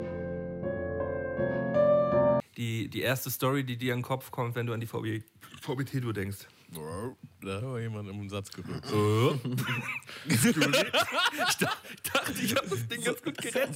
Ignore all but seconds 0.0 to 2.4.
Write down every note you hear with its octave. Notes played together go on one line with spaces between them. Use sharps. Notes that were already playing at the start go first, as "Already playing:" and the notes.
Already playing: F1 F2 D3 F3 C5
F1 F2 D3 F3 C#5
C5
D2 C3 F3 C#5
D5
D2 C3 F3 D5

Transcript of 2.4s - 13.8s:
die, die erste Story, die dir in den Kopf kommt, wenn du an die VB, VBT-Tour denkst? Da war jemand im Satz gerückt. ich dachte, ich habe das Ding ganz gut gerettet.